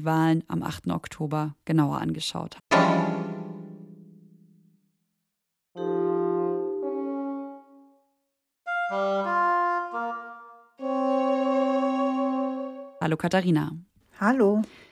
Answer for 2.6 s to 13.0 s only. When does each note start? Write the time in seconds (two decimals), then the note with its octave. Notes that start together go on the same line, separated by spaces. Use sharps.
2.71 E3 F3 G3 G#3 C#4 D4
5.77 F3 D#4 G4 A4
6.83 C#4
8.67 F5
8.90 G3
9.25 F4
9.93 A#3
10.81 C4 C#5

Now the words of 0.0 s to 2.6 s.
Wahlen am 8. Oktober genauer angeschaut.